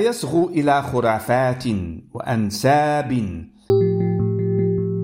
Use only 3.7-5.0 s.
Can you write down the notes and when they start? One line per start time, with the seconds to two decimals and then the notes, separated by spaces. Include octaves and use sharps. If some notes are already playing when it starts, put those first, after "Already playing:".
Already playing: A2 G4
3.81 F3
4.00 F3
4.19 A2
4.39 F3
4.59 F3
4.78 A2